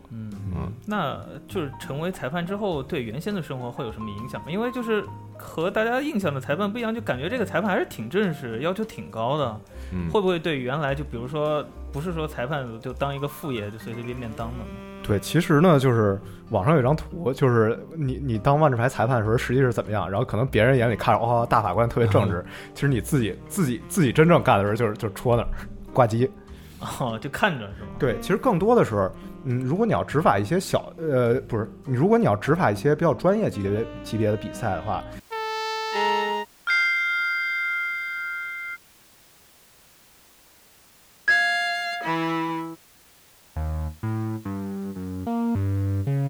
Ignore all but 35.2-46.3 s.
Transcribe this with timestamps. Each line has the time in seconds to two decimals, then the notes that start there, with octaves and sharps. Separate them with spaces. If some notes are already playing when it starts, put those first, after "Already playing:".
35.33 A4
35.95 G#3 A#5
36.67 F6 G6 C7
41.28 F5 G#6
42.03 E3 E4
43.56 D#2
44.03 A2
44.45 G2
44.96 F#2
45.27 A#3
45.55 G2
46.07 C#3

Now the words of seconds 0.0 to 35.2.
嗯嗯，那就是成为裁判之后，对原先的生活会有什么影响吗？因为就是和大家印象的裁判不一样，就感觉这个裁判还是挺正式，要求挺高的。嗯，会不会对原来就比如说，不是说裁判就当一个副业就随随便便当的吗？对，其实呢，就是网上有一张图，就是你你当万智牌裁判的时候，实际是怎么样？然后可能别人眼里看着，哦，大法官特别正直，其实你自己自己自己真正干的时候，就是就是戳那儿挂机。哦，就看着是吗？对，其实更多的时候，嗯，如果你要执法一些小，呃，不是，你如果你要执法一些比较专业级别级别的比赛的话，